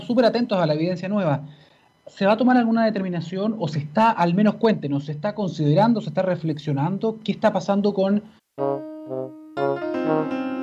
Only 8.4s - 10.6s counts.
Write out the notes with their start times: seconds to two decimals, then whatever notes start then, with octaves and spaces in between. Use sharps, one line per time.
8.58 C#3 D#4
9.08 C3
9.57 C#3 F4
9.76 F4
9.82 D#4
9.94 C4
10.06 D#3 C#4
10.31 C4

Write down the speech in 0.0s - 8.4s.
súper atentos a la evidencia nueva, ¿se va a tomar alguna determinación o se está, al menos cuéntenos, se está considerando, se está reflexionando qué está pasando con